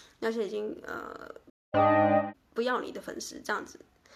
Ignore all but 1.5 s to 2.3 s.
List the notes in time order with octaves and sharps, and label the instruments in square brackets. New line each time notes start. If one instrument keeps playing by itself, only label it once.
[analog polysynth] G#2 D4 [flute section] D#5 G5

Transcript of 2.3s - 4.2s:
不要你的粉丝这样子